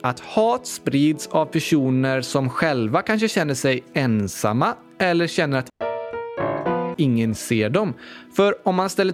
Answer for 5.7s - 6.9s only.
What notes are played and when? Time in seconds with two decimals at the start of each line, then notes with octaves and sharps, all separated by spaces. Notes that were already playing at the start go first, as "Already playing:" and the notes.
5.81 A#4 D5 E5
6.13 A#4
6.37 A1 D3 D4 F4 C#5
6.66 F3 B3 B4 F5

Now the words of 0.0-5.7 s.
att hat sprids av personer som själva kanske känner sig ensamma eller känner att